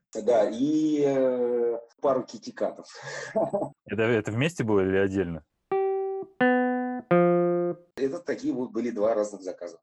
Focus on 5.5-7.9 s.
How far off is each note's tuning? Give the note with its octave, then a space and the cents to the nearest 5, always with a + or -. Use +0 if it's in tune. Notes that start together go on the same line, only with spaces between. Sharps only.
G4 -25
B3 +20
F3 +0